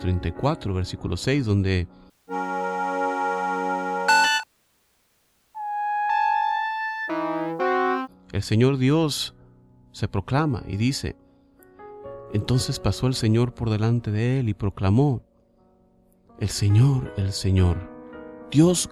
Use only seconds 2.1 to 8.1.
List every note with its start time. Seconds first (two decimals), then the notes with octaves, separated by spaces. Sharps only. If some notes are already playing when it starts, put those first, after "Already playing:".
2.30 F#3 C#4 A#4
4.08 A5 F#6
5.58 G#5
6.09 A5
7.09 E3 D#4
7.60 C4 F#4